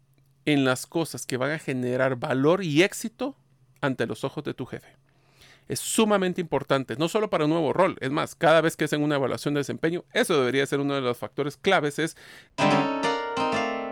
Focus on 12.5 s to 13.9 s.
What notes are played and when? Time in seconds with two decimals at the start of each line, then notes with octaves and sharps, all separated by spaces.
12.58 D3 G3 G#3 C4 D#4 E4
12.70 C#4 D#4 A4
13.03 A#4 D5 F5 F#5
13.37 C4 D#4
13.52 A3 D5 F5